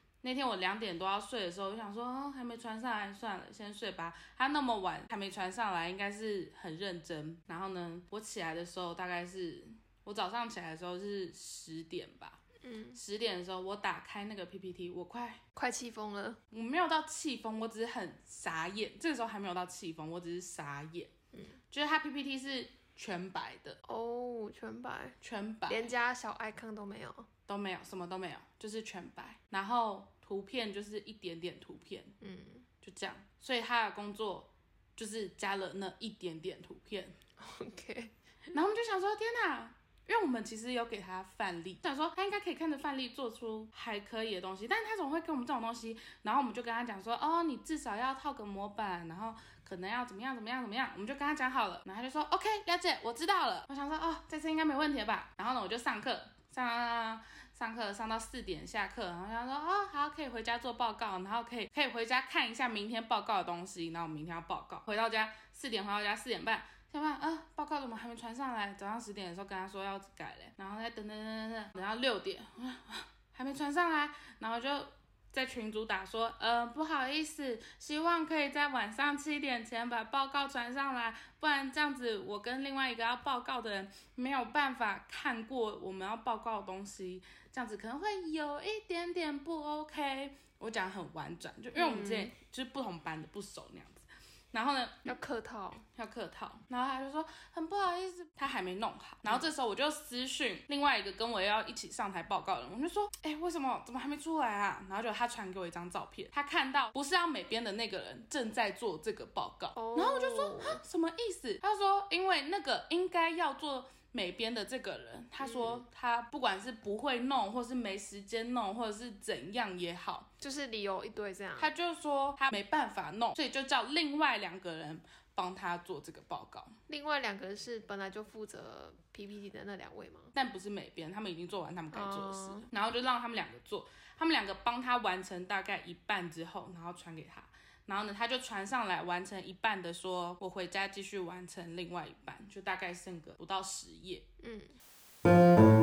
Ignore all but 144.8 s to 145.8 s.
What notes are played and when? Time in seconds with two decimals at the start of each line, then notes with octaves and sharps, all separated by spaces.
145.25 F3
145.57 A2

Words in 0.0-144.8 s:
那天我两点多要睡的时候，我想说，哦，还没传上来，算了，先睡吧。他那么晚还没传上来，应该是很认真。然后呢，我起来的时候大概是 我早上起来的时候是十点吧，嗯，十点的时候我打开那个 PPT，我快快气疯了，我没有到气疯，我只是很傻眼。这个时候还没有到气疯，我只是傻眼。嗯，就是他 PPT 是全白的，哦，全白，全白连加小 icon 都没有。都没有，什么都没有，就是全白。然后图片就是一点点图片，嗯就这样。所以他的工作就是加了那一点点图片。，OK，然后我们就想说，天哪！因为我们其实有给他范例，想说他应该可以看着范例做出还可以的东西，但是他总会给我们这种东西，然后我们就跟他讲说，哦，你至少要套个模板，然后 可能要怎么样怎么样怎么样，我们就跟他讲好了，然后他就说 OK，了解，我知道了。我想说，哦，这次应该没问题了吧？然后呢，我就上课，上上上课上到四点下课，然后他说，哦，好，可以回家做报告，然后可以可以回家看一下明天报告的东西，然后我明天要报告，回到家四点回到家四点半。下班啊，报告怎么还没传上来？早上十点的时候跟他说要改嘞，然后再等等等等等，等到六点，啊啊还没传上来，然后就在群组打说，呃，不好意思，希望可以在晚上七点前把报告传上来，不然这样子我跟另外一个要报告的人没有办法看过我们要报告的东西，这样子可能会有一点点不 OK。我讲得很婉转，就因为我们之前就是不同班的不熟那样子，然后呢，要客套。要客套，然后他就说很不好意思，他还没弄好。然后这时候我就私讯另外一个跟我要一起上台报告的人，我就说，哎、为什么怎么还没出来啊？然后就他传给我一张照片，他看到不是要美编的那个人正在做这个报告，哦然后我就说啊什么意思？他说因为那个应该要做。美编的这个人，他说他不管是不会弄，或是没时间弄，或者是怎样也好，就是理由一堆这样。他就说他没办法弄，所以就叫另外两个人帮他做这个报告。另外两个人是本来就负责 PPT 的那两位吗？但不是美编，他们已经做完他们该做的事了，然后就让他们两个做，他们两个帮他完成大概一半之后，然后传给他，然后呢他就传上来完成一半的说，我回家继续完成另外一半，就大概剩个不到十页，嗯，